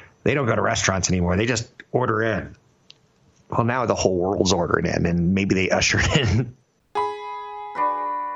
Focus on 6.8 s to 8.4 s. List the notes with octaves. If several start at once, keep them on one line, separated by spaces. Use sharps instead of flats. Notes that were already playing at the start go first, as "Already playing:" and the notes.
G#4 B5
D4 F#4 B4